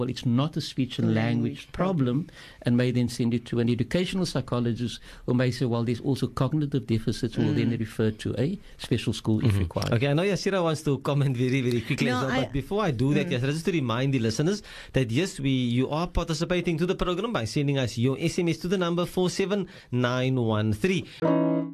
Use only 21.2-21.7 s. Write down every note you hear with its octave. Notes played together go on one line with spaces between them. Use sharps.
E3 C#4 D#4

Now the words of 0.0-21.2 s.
well, it's not a speech and language, Language problem, and may then send you to an educational psychologist who may say, well, there's also cognitive deficits, who will then Mm. refer to a special school if required. Okay, I know Yaseera wants to comment very, very quickly No, as well, I- but before I do that, Yaseera, just to remind the listeners that yes, we you are participating to the program by sending us your SMS to the number 47913.